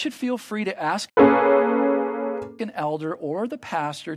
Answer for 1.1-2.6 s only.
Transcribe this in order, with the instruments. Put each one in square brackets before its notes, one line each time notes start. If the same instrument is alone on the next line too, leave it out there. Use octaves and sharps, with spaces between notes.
[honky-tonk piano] A#3 C#4 G#4 A4 B4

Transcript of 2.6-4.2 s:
an elder or the pastor